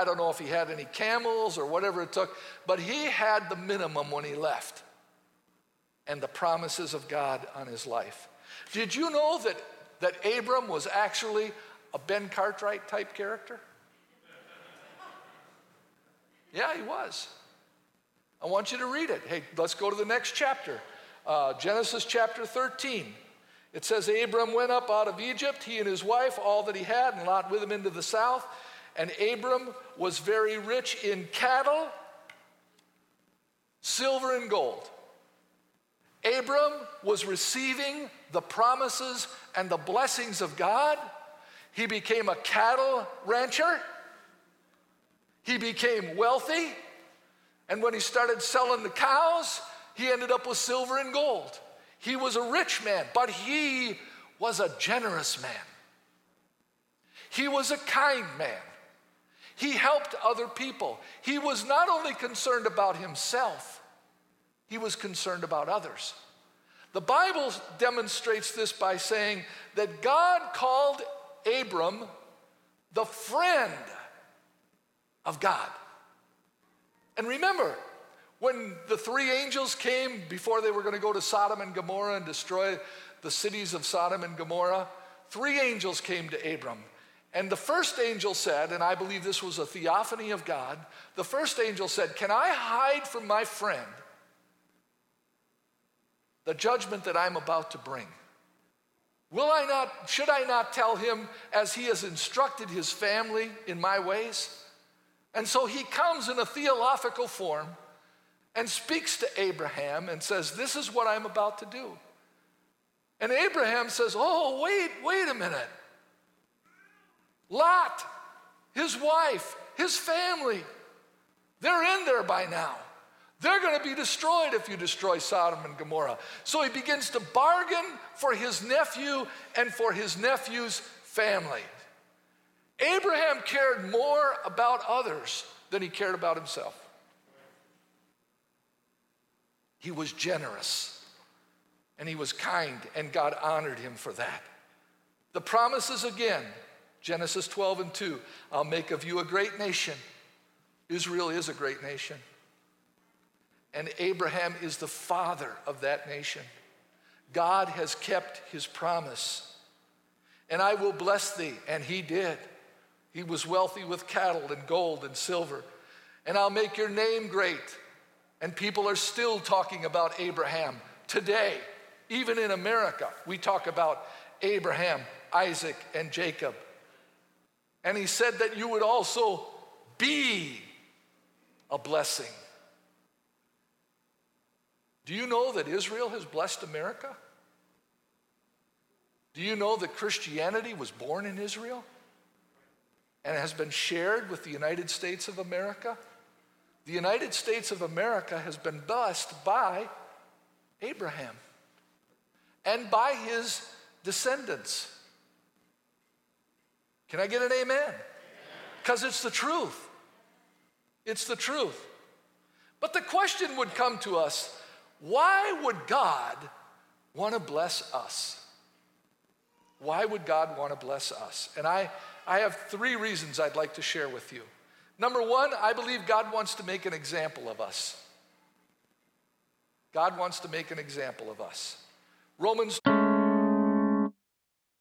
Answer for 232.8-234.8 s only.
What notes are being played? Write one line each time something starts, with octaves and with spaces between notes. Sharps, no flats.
G#3 A3 C#4